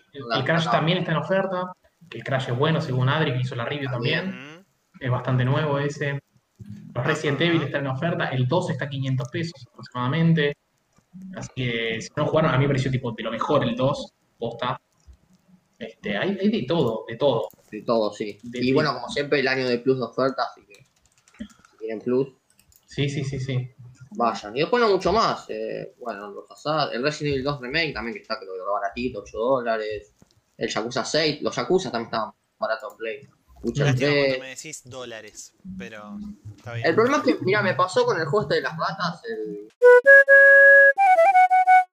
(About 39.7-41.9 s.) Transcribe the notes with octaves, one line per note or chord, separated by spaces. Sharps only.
B4
C#5
C#5
G5
F#5
E5
G5
F#5
F#5
F#5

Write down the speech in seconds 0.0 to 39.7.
el, la- el Crash la- también está en oferta. Que el Crash es bueno, según Adri, que hizo la review también. Es bastante nuevo ese. Los Resident Evil están en oferta. El 2 está a 500 pesos aproximadamente. Así que si no jugaron, a mí me pareció tipo de lo mejor el 2. Posta. Este, hay, hay de todo, de todo. De todo, sí. De- y bueno, como siempre, el año de Plus de ofertas, así que si quieren Plus, Sí, sí, sí, sí. Vayan. Y después no mucho más. eh, bueno, los Assad, el Resident Evil 2 Remake también, que está creo que baratito, 8 dólares. El Yakuza 6, los Yakuza también estaban baratos en Play. Witcher Lástima 3. cuando me decís dólares, pero está bien. El problema es que, mira, me pasó con el juego este de las ratas, el